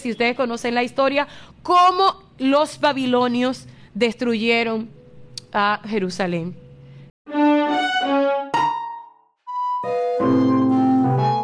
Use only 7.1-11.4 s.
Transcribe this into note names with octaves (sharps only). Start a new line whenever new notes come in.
D4
F#5
C#4
A#5
B5
B4 D#5 F5
A2 C3 C4 C6
F4 G5
C3 B3
A3 G#5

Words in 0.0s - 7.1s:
Si ustedes conocen la historia, cómo los babilonios destruyeron a Jerusalén